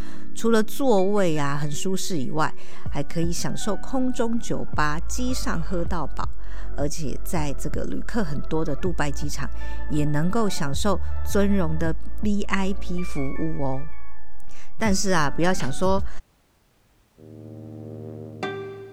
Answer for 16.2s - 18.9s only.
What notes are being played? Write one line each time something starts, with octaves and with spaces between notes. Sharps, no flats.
D#2 A2
G4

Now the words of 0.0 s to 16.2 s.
除了座位啊很舒适以外，还可以享受空中酒吧，机上喝到饱。而且在这个旅客很多的杜拜机场，也能够享受尊荣的 VIP 服务哦。但是啊，不要想说